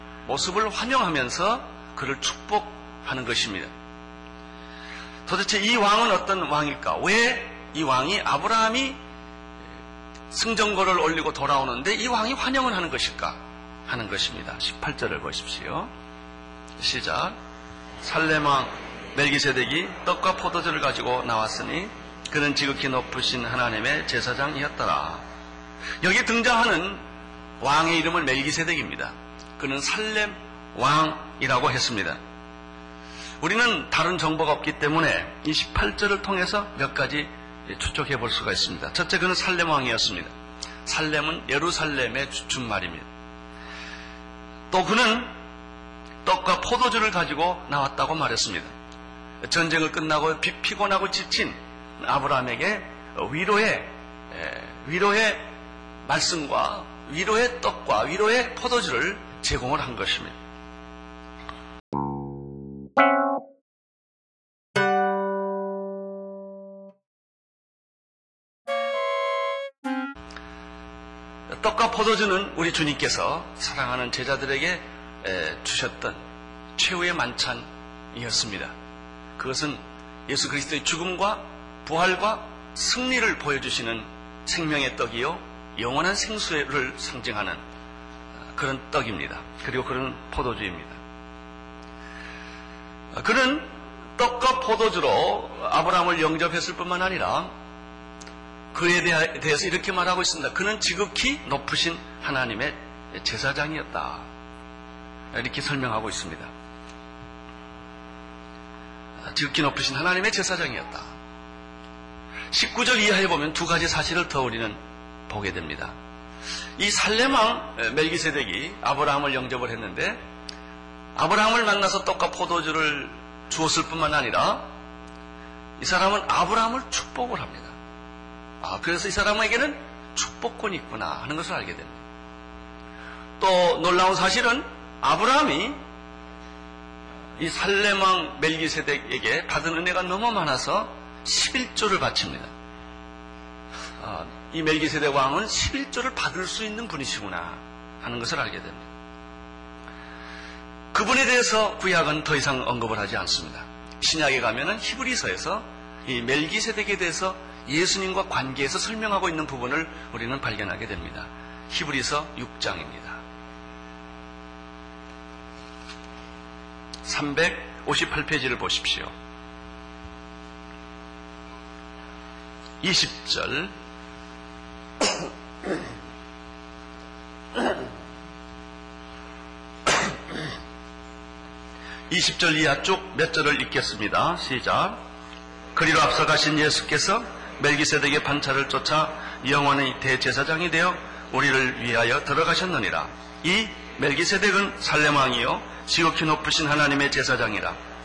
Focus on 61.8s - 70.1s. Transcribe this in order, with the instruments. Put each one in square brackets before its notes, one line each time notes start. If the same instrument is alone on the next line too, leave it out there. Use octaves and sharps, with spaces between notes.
[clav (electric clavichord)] C#2
C4 C#4 E5 F#5
[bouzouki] G3 F#5
[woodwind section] A#3 [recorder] C#5
[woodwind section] B4 E5 C6
[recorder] C4 [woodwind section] C#4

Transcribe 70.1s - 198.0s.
떡과 포도주는 우리 주님께서 사랑하는 제자들에게 주셨던 최후의 만찬이었습니다. 그것은 예수 그리스도의 죽음과 부활과 승리를 보여주시는 생명의 떡이요 영원한 생수를 상징하는 그런 떡입니다. 그리고 그런 포도주입니다. 그는 떡과 포도주로 아브라함을 영접했을 뿐만 아니라 그에 대해서 이렇게 말하고 있습니다. 그는 지극히 높으신 하나님의 제사장이었다. 이렇게 설명하고 있습니다. 지극히 높으신 하나님의 제사장이었다. 19절 이하에 보면 두 가지 사실을 더 우리는 보게 됩니다. 이 살레망 멜기세덱이 아브라함을 영접을 했는데 아브라함을 만나서 떡과 포도주를 주었을 뿐만 아니라 이 사람은 아브라함을 축복을 합니다. 아, 그래서 이 사람에게는 축복권이 있구나 하는 것을 알게 됩니다. 또 놀라운 사실은 아브라함이 이 살레망 멜기세덱에게 받은 은혜가 너무 많아서 11조를 바칩니다. 아, 이 멜기세덱 왕은 11조를 받을 수 있는 분이시구나 하는 것을 알게 됩니다. 그분에 대해서 구약은 더 이상 언급을 하지 않습니다. 신약에 가면은 히브리서에서 이 멜기세덱에 대해서 예수님과 관계에서 설명하고 있는 부분을 우리는 발견하게 됩니다. 히브리서 6장입니다. 358페이지를 보십시오. 20절 20절 이하 쭉몇 절을 읽겠습니다. 시작. 그리로 앞서가신 예수께서 멜기세덱의 반차를 쫓아 영원의 대제사장이 되어 우리를 위하여 들어가셨느니라. 이 멜기세덱은 살렘왕이요 지극히 높으신 하나님의 제사장이라.